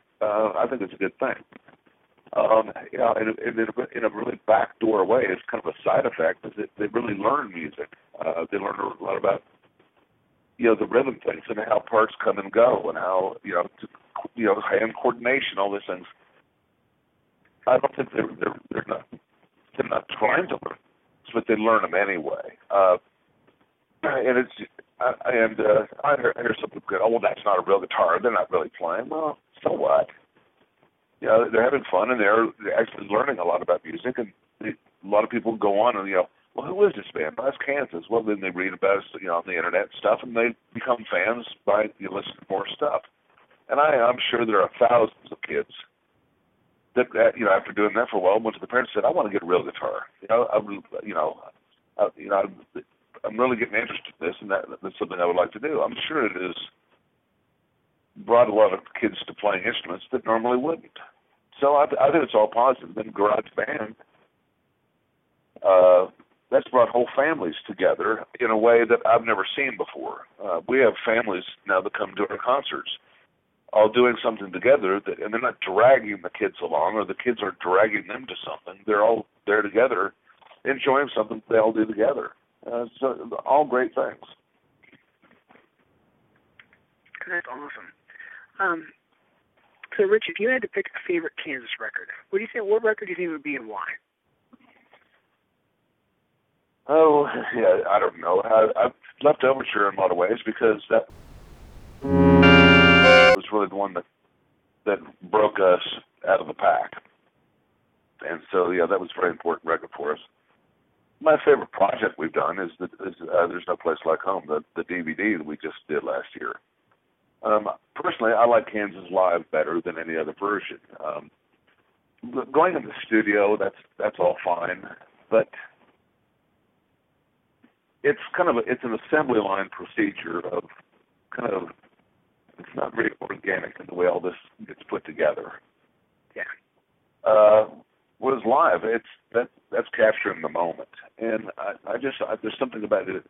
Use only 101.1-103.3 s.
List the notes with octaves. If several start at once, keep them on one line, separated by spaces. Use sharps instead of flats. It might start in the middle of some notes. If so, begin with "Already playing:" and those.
F2 C#3
G4 D5 F5
C5 F#5